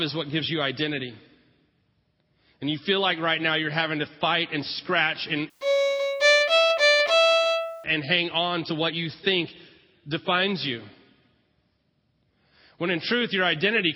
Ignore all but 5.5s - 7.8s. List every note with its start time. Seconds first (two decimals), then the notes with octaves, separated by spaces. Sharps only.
5.62 C#5
6.21 D5
6.50 E5
6.80 D5
7.08 E5